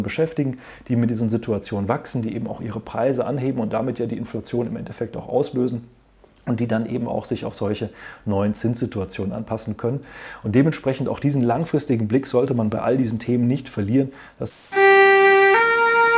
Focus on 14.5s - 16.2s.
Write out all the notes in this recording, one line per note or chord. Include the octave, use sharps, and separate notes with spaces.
G4
A#4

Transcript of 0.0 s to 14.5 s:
beschäftigen, die mit diesen Situationen wachsen, die eben auch ihre Preise anheben und damit ja die Inflation im Endeffekt auch auslösen und die dann eben auch sich auf solche neuen Zinssituationen anpassen können. Und dementsprechend auch diesen langfristigen Blick sollte man bei all diesen Themen nicht verlieren, dass